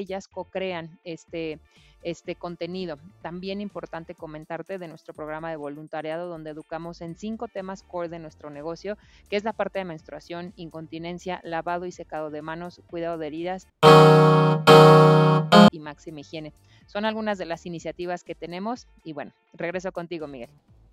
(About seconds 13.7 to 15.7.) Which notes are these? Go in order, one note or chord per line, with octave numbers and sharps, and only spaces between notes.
D#3 F#3 C#4
D#3 F#3 C#4
F3 G#3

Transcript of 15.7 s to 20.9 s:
y máxima higiene. Son algunas de las iniciativas que tenemos y bueno, regreso contigo, Miguel.